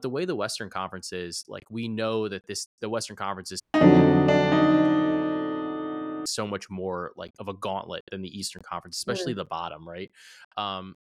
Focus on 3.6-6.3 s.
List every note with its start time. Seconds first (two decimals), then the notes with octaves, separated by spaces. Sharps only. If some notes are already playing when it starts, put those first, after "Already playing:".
3.74 D#4
3.81 F2 D3 F#3 D4
4.28 D4
4.52 D#4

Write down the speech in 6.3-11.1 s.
so much more like of a gauntlet than the Eastern Conference, especially the bottom, right? Um,